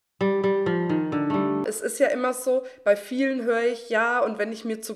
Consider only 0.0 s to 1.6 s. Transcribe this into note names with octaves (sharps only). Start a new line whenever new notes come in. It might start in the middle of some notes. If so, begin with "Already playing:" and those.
G3
G3
F3
D#3
D3
G3 A3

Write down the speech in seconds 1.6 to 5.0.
Es ist ja immer so, bei vielen höre ich ja, und wenn ich mir zu